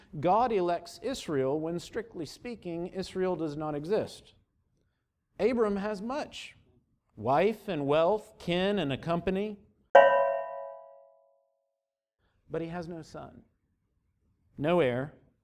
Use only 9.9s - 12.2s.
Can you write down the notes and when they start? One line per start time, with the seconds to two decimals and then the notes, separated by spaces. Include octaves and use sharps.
9.95 C#5 E5 F5 G#5 B5 C6